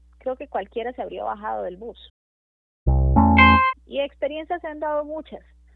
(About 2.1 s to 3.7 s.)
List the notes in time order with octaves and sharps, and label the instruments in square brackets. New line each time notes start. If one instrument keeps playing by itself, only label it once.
[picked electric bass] C2
E2 A3 C#4
[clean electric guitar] C5